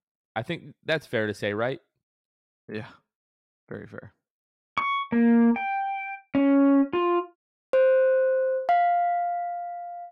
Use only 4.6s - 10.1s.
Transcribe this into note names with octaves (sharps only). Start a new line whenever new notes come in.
C#6
A#3
G5
C#4
F4
C5
F5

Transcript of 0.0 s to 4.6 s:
I think that's fair to say, right? Yeah. Very fair